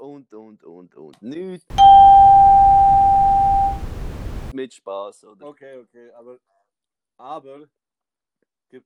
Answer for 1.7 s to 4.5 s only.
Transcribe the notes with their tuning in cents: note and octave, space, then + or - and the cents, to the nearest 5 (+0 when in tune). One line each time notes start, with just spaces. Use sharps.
G5 +10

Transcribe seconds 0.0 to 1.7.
und, und, und, und. Nichts